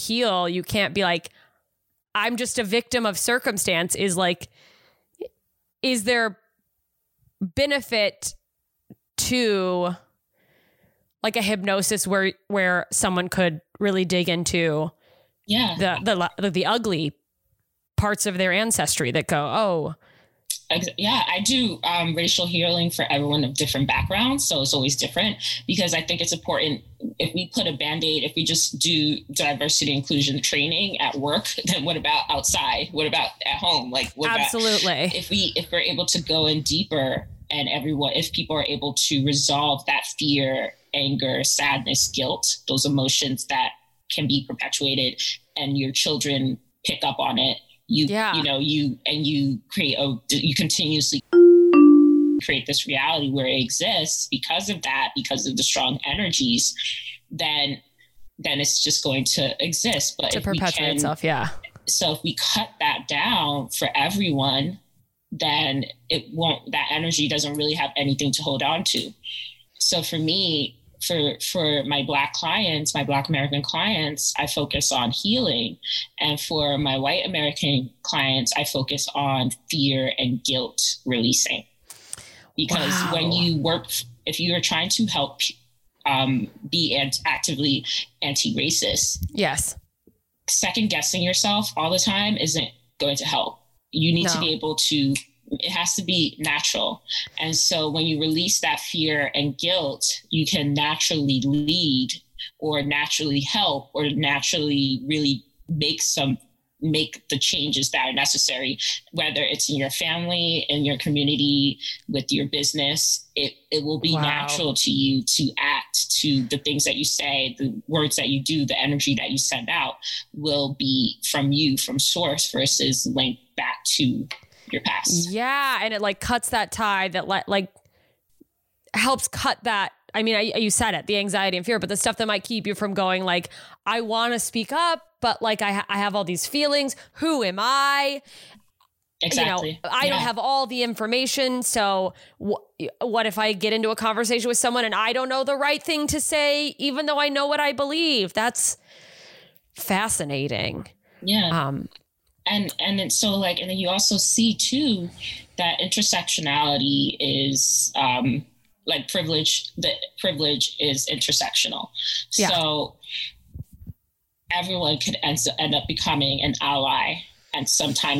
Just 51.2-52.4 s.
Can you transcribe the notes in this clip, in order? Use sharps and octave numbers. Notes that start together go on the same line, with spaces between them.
F4
D4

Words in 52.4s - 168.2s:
create this reality where it exists because of that because of the strong energies then then it's just going to exist but to perpetuate can- itself, yeah. so if we cut that down for everyone then it won't that energy doesn't really have anything to hold on to so for me for for my black clients my black american clients i focus on healing and for my white american clients i focus on fear and guilt releasing because Wow. when you work if you are trying to help um, be ant- actively anti-racist Yes. second guessing yourself all the time isn't going to help. You need to be able to, it has to be natural. And so when you release that fear and guilt, you can naturally lead or naturally help or naturally really make some make the changes that are necessary whether it's in your family in your community with your business it, it will be Wow. natural to you to act to the things that you say the words that you do the energy that you send out will be from you from source versus linked back to your past Yeah, and it like cuts that tie that like like helps cut that. I mean, I, you said it, the anxiety and fear, but the stuff that might keep you from going like, I want to speak up, but like I, ha- I have all these feelings. Who am I? exactly You know, I don't have all the information. So wh- what if I get into a conversation with someone and I don't know the right thing to say, even though I know what I believe? That's fascinating. yeah Um, and and it's so like and then you also see too that intersectionality is um like privilege the privilege is intersectional Yeah. so everyone could end, end up becoming an ally at some time